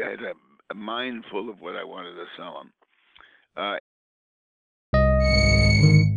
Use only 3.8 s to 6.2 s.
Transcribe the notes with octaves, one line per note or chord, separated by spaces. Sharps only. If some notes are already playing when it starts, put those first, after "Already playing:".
C2 D#5
G#1 C#7
D3 D#3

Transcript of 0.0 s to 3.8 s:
had a, a mind full of what I wanted to sell him. Uh,